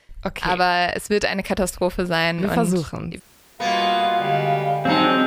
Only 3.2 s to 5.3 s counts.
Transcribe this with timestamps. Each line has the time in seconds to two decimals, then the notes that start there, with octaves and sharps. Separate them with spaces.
3.60 B2 G3 A#3 B3 F4 F5 G#6
4.16 D3 G3 G#3
4.85 F#3 G#3 C4 D4 D#4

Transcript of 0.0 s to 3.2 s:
Okay. Aber es wird eine Katastrophe sein. Wir und versuchen's.